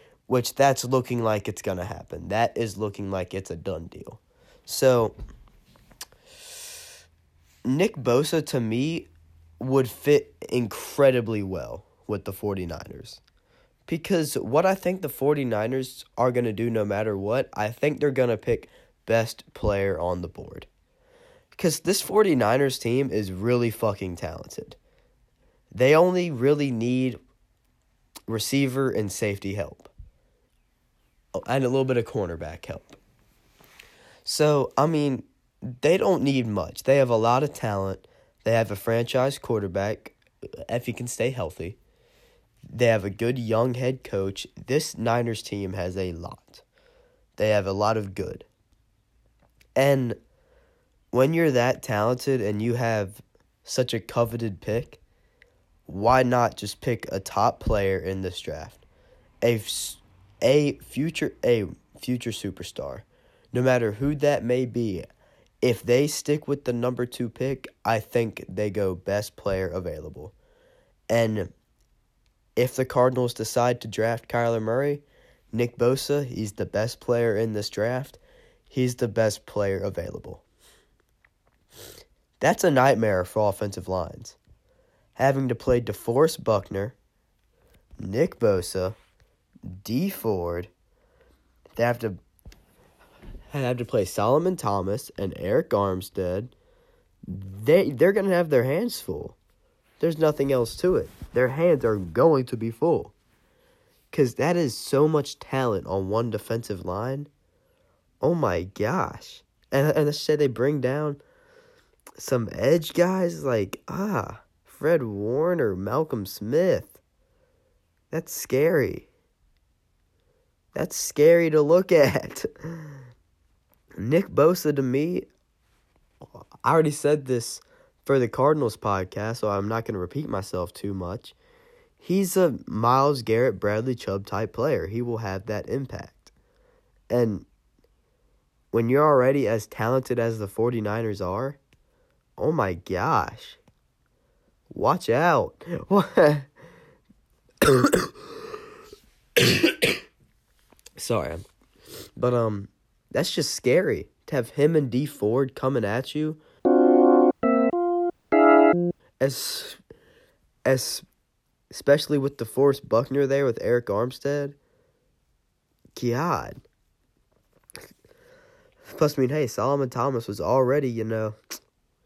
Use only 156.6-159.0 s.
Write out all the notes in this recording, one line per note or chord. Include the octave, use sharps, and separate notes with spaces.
C4 D4 F4 F#4
A#3 C4 E5
F4
D4 E4 G#4 E5 F5
F3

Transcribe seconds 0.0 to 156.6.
which that's looking like it's going to happen. That is looking like it's a done deal. So Nick Bosa to me would fit incredibly well with the 49ers. Because what I think the 49ers are going to do no matter what, I think they're going to pick best player on the board. Because this 49ers team is really fucking talented. They only really need receiver and safety help. And a little bit of cornerback help. So, I mean, they don't need much. They have a lot of talent. They have a franchise quarterback, if he can stay healthy. They have a good young head coach. This Niners team has a lot. They have a lot of good. And when you're that talented and you have such a coveted pick, why not just pick a top player in this draft? A, a future a future superstar no matter who that may be, if they stick with the number two pick, I think they go best player available. And if the Cardinals decide to draft Kyler Murray, Nick Bosa, he's the best player in this draft. He's the best player available. That's a nightmare for offensive lines. Having to play DeForest Buckner, Nick Bosa, Dee Ford, they have to have to play Solomon Thomas and Arik Armstead, they they're gonna have their hands full. There's nothing else to it. Their hands are going to be full. Cause that is so much talent on one defensive line. Oh my gosh. And and say they bring down some edge guys like ah Fred Warner, Malcolm Smith. That's scary. That's scary to look at. Nick Bosa to me, I already said this for the Cardinals podcast, so I'm not going to repeat myself too much. He's a Myles Garrett, Bradley Chubb type player. He will have that impact. And when you're already as talented as the 49ers are, oh my gosh. Watch out. Sorry. But um that's just scary to have him and Dee Ford coming at you,